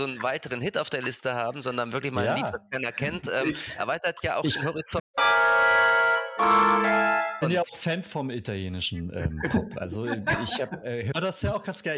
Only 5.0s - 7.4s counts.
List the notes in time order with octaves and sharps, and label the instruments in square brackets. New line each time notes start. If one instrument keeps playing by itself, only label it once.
[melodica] A#4 E5 B5 [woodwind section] C5 C#5 [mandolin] G#5 D6
[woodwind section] G#3 E4 A4 [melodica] A#3 F4 D6 [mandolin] C#6 E6
[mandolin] E5 [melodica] F5 G#5 A5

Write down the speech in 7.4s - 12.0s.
Ich bin ja auch Fan vom italienischen ähm, Pop. Also ich äh, höre das ja auch ganz gerne.